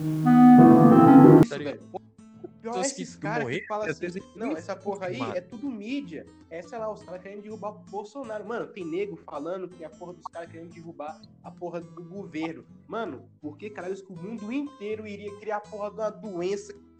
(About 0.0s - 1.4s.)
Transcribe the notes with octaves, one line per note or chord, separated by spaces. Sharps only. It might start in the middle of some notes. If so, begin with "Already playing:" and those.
Already playing: D#3
B3
D3 E3 A3
A#3
D3 E3 C4
C#4
D4
D#3 F3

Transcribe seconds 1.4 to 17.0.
isso, tá ligado? velho. Pior pessoas é esses que caras que falam assim, não, essa porra aí confirmado. é tudo mídia. É, sei lá, os caras querendo derrubar o Bolsonaro. Mano, tem nego falando que a porra dos caras querendo derrubar a porra do governo. Mano, por que caralho que o mundo inteiro iria criar a porra de uma doença,